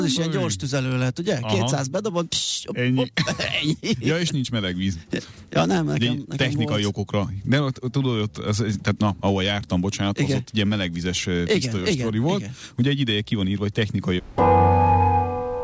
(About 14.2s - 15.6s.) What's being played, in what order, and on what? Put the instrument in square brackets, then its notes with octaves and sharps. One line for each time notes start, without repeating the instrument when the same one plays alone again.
[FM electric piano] F#2 E3 A#4 [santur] B3 D4 C5 [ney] G#5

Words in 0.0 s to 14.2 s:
is ilyen gyors tüzelő lett, ugye? Aha. 200 bedobod, pss, op, ennyi. Op, ennyi. ja, és nincs meleg víz. Ja, nem, nekem, nekem Technikai volt. okokra. De ott, tudod, ott, az, tehát na, ahol jártam, bocsánat, igen. az ott ugye melegvizes pisztolyos sztori volt. Igen. Ugye egy ideje ki van írva, hogy technikai